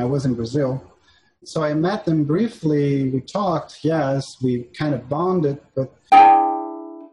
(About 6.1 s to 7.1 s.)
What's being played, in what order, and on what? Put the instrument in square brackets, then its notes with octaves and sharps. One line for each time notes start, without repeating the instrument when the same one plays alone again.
[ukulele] D4 E4 G#4 G5